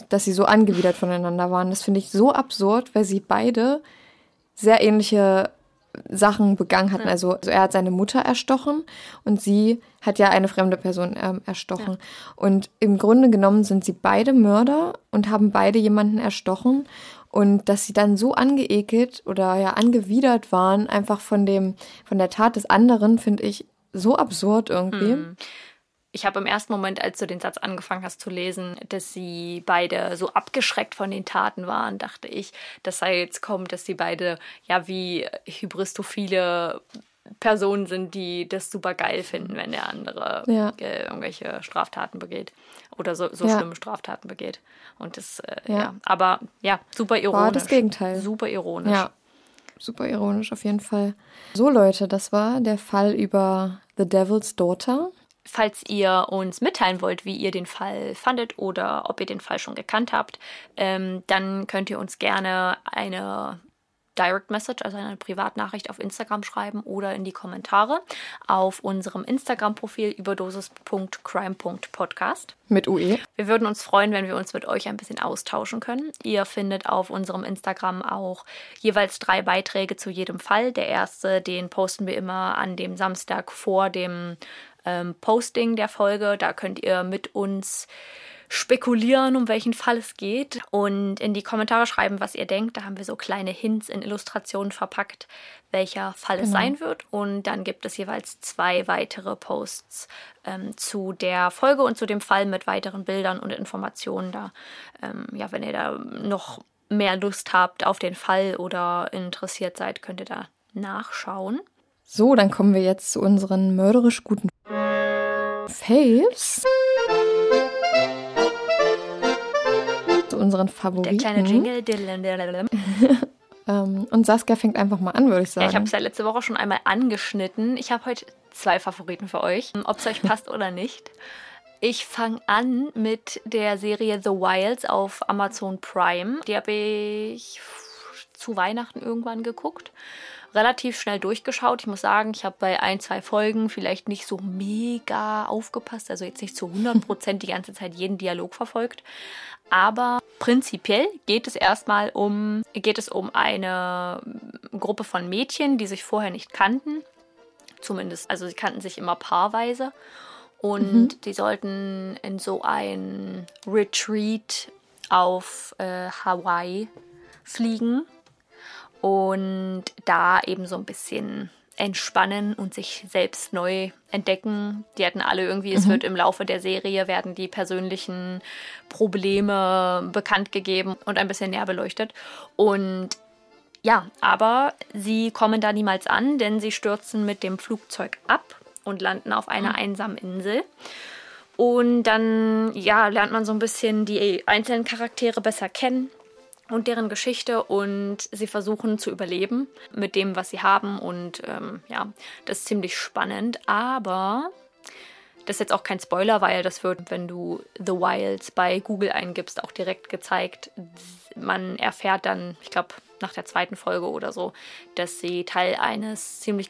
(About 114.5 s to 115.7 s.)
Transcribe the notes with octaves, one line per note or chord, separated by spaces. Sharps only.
G#3 C#5